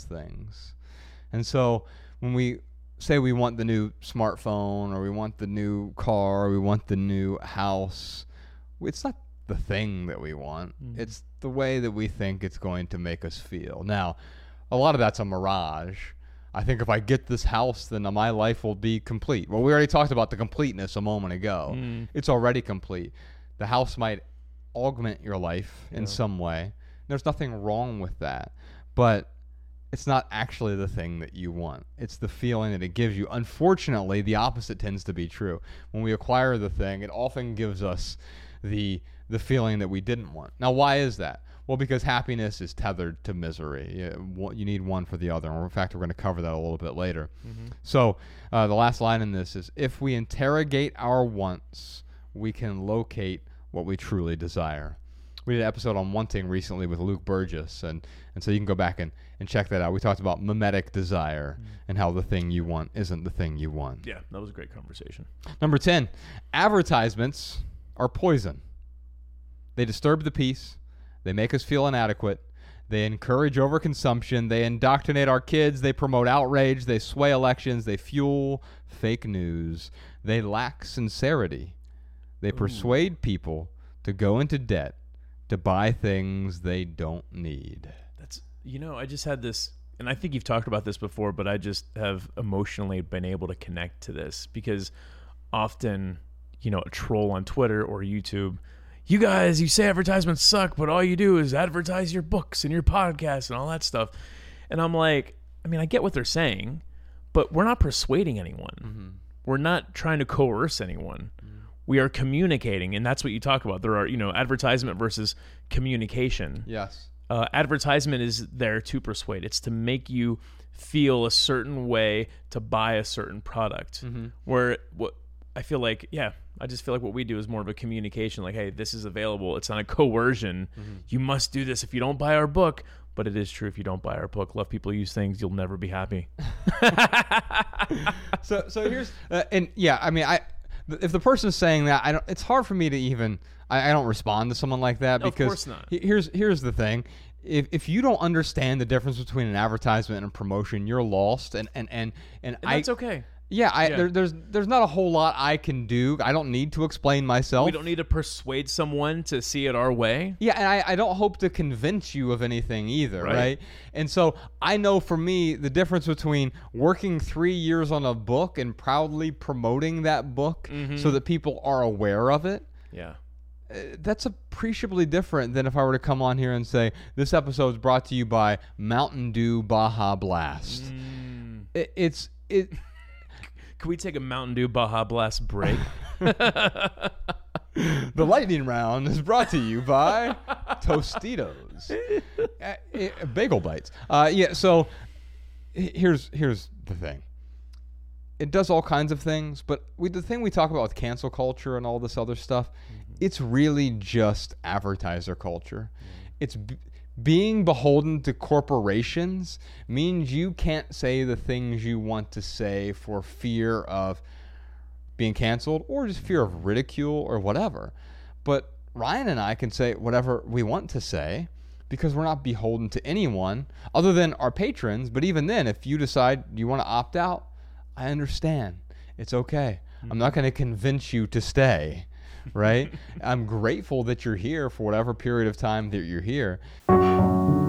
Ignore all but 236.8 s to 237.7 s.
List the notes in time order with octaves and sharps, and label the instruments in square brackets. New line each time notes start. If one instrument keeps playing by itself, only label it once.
[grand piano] F#2 F#4
F#2
D3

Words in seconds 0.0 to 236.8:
things. And so when we say we want the new smartphone or we want the new car or we want the new house, it's not the thing that we want. Mm-hmm. It's the way that we think it's going to make us feel. Now, a lot of that's a mirage. I think if I get this house, then my life will be complete. Well, we already talked about the completeness a moment ago. Mm. It's already complete. The house might augment your life in some way. There's nothing wrong with that. But it's not actually the thing that you want. It's the feeling that it gives you. Unfortunately, the opposite tends to be true. When we acquire the thing, it often gives us the the feeling that we didn't want. Now, why is that? Well, because happiness is tethered to misery. You, you need one for the other. And in fact, we're going to cover that a little bit later. So, uh, the last line in this is if we interrogate our wants, we can locate what we truly desire. We did an episode on wanting recently with Luke Burgis, and, and so you can go back and, and check that out. We talked about mimetic desire mm. and how the thing you want isn't the thing you want. Yeah, that was a great conversation. Number 10, advertisements are poison. They disturb the peace, they make us feel inadequate, they encourage overconsumption, they indoctrinate our kids, they promote outrage, they sway elections, they fuel fake news, they lack sincerity, they persuade people to go into debt to buy things they don't need. That's you know, I just had this and I think you've talked about this before, but I just have emotionally been able to connect to this because often, you know, a troll on Twitter or YouTube, you guys, you say advertisements suck, but all you do is advertise your books and your podcasts and all that stuff. And I'm like, I mean, I get what they're saying, but we're not persuading anyone. Mm-hmm. We're not trying to coerce anyone. Mm-hmm. We are communicating, and that's what you talk about. There are, you know, advertisement versus communication Yes. uh, advertisement is there to persuade. It's to make you feel a certain way to buy a certain product. Where what I feel like, yeah, I just feel like what we do is more of a communication. Like, hey, this is available. It's not a coercion. You must do this if you don't buy our book. But it is true if you don't buy our book. Love people use things. You'll never be happy. so so here's uh, and yeah i mean i if the person is saying that i don't it's hard for me to even i, I don't respond to someone like that Of because course not. he- here's here's the thing if, if you don't understand the difference between an advertisement and a promotion you're lost and and and, and, And I, that's okay. Yeah, I, Yeah. There, there's there's not a whole lot I can do. I don't need to explain myself. We don't need to persuade someone to see it our way. Yeah, and I, I don't hope to convince you of anything either, right. Right. And so I know for me the difference between working three years on a book and proudly promoting that book Mm-hmm. so that people are aware of it. Yeah. That's appreciably different than if I were to come on here and say this episode is brought to you by Mountain Dew Baja Blast. Mm. It, it's it. Can we take a Mountain Dew Baja Blast break? The lightning round is brought to you by Tostitos, Uh, uh, bagel bites. Uh, yeah. So here's here's the thing. It does all kinds of things, but we, the thing we talk about with cancel culture and all this other stuff, it's really just advertiser culture. It's b- being beholden to corporations means you can't say the things you want to say for fear of being canceled or just fear of ridicule or whatever. But Ryan and I can say whatever we want to say because we're not beholden to anyone other than our patrons. But even then, if you decide you want to opt out, I understand. It's okay. Hmm. I'm not going to convince you to stay, right? I'm grateful that you're here for whatever period of time that you're here.